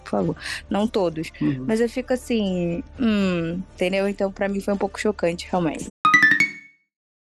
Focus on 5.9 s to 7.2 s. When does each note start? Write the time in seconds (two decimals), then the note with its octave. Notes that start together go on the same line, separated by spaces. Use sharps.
6.05 D#6
6.14 B6
6.23 A6
6.31 A#6
6.40 C#7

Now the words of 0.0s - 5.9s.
Por favor. Não todos. Mas eu fico assim, hum, entendeu? Então pra mim foi um pouco chocante, realmente.